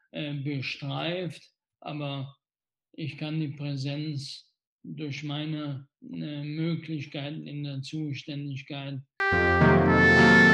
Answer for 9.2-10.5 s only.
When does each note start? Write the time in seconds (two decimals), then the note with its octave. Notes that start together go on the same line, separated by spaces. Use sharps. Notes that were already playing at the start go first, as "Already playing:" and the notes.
Already playing: G4
9.32 F2
9.61 C3 D#3 F#3 A#3
9.88 F2 A4
10.16 C3 D#3 F#3 A#3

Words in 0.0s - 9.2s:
äh, bestreift, aber ich kann die Präsenz durch meine äh, Möglichkeiten in der Zuständigkeit